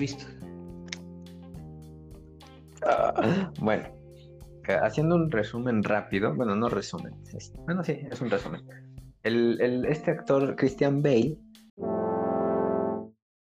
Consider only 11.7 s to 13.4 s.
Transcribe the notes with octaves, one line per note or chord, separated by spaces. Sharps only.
F2 A2 G3 A3 C4 G4